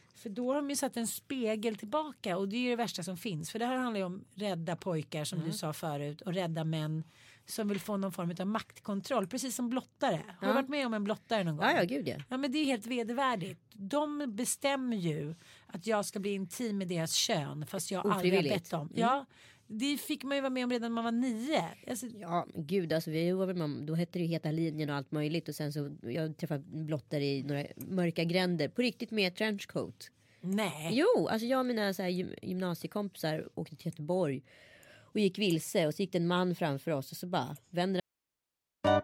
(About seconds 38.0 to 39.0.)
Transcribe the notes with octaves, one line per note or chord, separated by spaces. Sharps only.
G2 D4 D#4 B4 D5 F#5